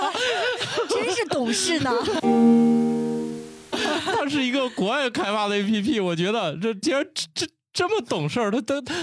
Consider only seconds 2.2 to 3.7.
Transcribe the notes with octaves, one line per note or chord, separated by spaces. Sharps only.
D#3 A#3 G4